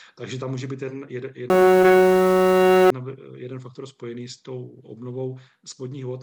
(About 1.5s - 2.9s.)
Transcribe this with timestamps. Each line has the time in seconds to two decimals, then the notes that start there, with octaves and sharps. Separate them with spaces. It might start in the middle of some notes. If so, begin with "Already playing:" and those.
Already playing: F#3
1.84 F#3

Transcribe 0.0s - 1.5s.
Takže tam může být jeden,